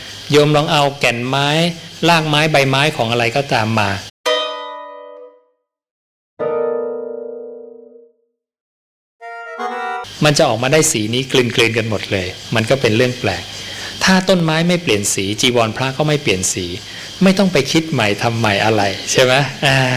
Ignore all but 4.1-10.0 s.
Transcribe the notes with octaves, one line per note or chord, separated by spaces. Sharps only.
D4 B4 D#5
B3 A4 A#4 D5 D#5 D#6
A#4 F5
A#4 E5
A#3 B3 G#4 F#5 C6 C#6
G4 A#4 B4 F#5 E6